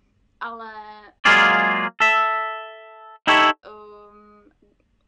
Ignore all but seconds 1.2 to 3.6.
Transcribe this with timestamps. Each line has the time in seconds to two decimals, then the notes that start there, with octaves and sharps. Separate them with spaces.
1.25 F#3 G#3 A#3 F4 G#4 D5
2.00 A4 E5
3.27 D#4 E4 G4 A4 C#5